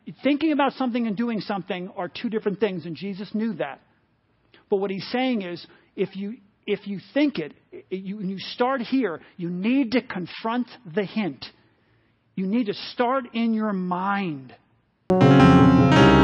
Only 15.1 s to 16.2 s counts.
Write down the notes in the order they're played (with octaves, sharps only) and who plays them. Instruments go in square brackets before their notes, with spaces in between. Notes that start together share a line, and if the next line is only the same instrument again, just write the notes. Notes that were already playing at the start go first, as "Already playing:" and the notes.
Already playing: [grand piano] F#3
[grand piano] C#3 [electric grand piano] C4
[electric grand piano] C#4
[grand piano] F2 [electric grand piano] C4
[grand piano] C#3
C#3
[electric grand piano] D#4
[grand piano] C2 [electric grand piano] C#4